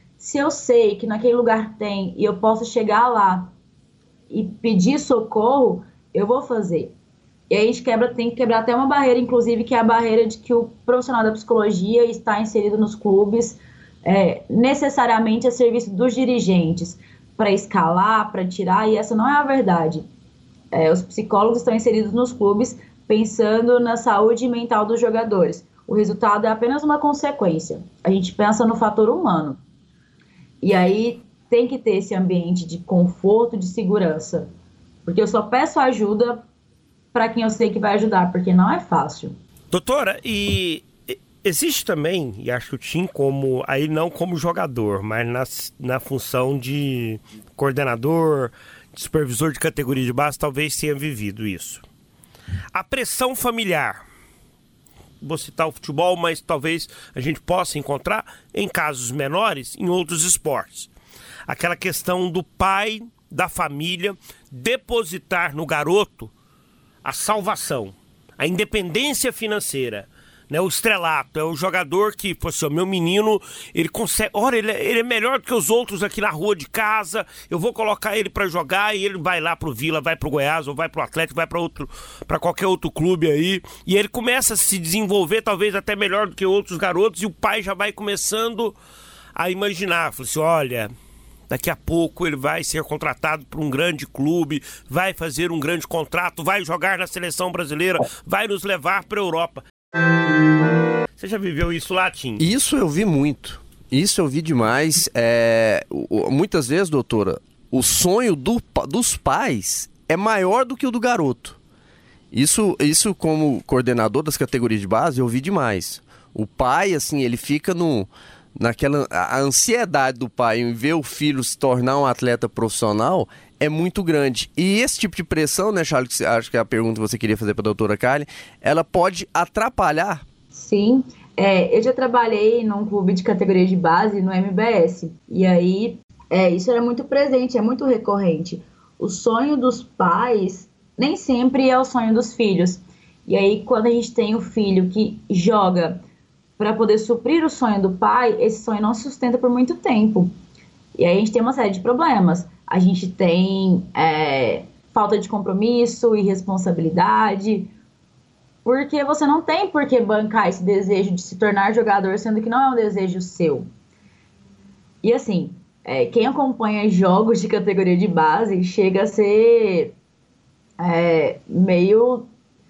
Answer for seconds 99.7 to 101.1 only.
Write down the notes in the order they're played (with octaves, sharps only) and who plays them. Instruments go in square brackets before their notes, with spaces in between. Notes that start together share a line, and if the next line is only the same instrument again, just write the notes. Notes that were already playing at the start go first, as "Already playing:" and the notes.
[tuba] E3 [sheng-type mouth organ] G4 C5 E5 A5
[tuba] D#3
[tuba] E3 [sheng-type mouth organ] A#3 D4 F#4 B4